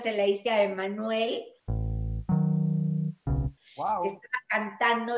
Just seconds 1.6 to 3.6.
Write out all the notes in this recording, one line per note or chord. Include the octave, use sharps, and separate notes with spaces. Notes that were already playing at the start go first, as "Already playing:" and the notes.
A1
D#3 F#3
D1 B1 C#3